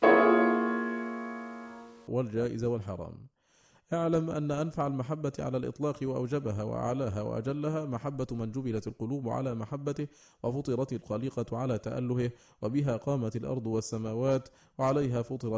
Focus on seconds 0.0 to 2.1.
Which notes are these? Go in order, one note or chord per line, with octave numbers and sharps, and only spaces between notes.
A#3 E4 F4 G#4 C#5 F#5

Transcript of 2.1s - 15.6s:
والجائز والحرام. اعلم أن أنفع المحبة على الإطلاق وأوجبها وأعلاها وأجلها محبة من جبلت القلوب على محبته وفطرت الخليقة على تألهه وبها قامت الأرض والسماوات وعليها فطر